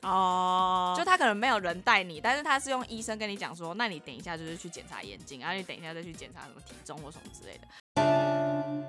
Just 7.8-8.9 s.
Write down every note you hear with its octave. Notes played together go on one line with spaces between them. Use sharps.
C#3 D4 F4 E5 A5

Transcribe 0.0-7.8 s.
哦，就他可能没有人带你，但是他是用医生跟你讲说，那你等一下就是去检查眼睛，然后你等一下再去检查什么体重或什么之类的。